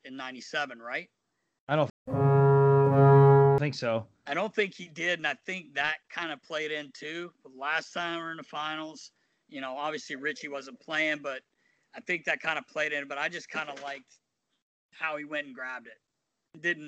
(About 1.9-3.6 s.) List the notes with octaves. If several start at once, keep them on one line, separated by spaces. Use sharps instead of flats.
C#3
C#3